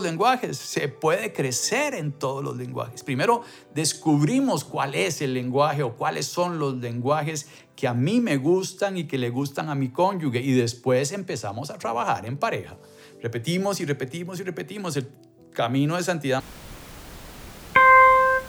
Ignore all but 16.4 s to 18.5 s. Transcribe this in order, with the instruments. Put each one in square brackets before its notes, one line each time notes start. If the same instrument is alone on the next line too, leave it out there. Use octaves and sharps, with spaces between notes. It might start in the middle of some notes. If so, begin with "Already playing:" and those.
[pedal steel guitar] C5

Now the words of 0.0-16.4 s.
lenguajes. Se puede crecer en todos los lenguajes. Primero, descubrimos cuál es el lenguaje o cuáles son los lenguajes que a mí me gustan y que le gustan a mi cónyuge. Y después empezamos a trabajar en pareja. Repetimos y repetimos y repetimos. El camino de santidad